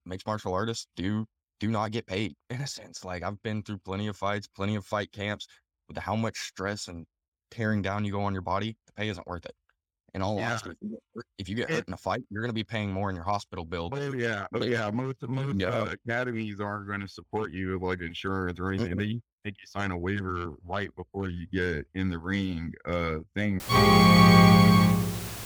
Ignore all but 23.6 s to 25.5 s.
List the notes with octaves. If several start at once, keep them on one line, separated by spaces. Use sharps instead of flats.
A#1 G#2 F3 G#3 G4 C#6